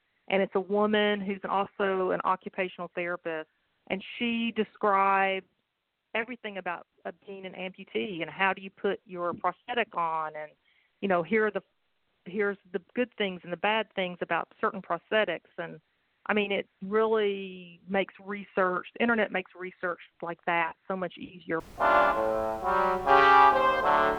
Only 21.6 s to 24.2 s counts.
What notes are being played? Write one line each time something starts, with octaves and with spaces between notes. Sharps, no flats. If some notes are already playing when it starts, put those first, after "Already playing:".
A#2 E3 G3 C#4 D4 F4
A2
F#3 G3
C#3 G4
D#2 C5
A2 D3 F#3